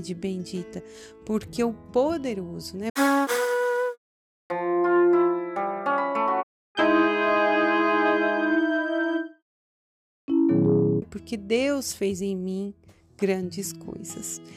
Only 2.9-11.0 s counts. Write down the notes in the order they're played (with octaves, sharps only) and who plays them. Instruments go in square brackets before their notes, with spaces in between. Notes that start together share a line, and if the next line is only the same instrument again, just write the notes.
[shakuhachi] C#4
B4
[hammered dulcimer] F3
F4
E4
G3
C#4
B5
A3
F#4
[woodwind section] G#3 G#4 [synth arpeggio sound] D#4 E4 G6
[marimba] C#4 E4
A#2 D#3 F#3 B3 G#4 C#5
G#4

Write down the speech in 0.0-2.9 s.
de bendita, porque o poderoso, né?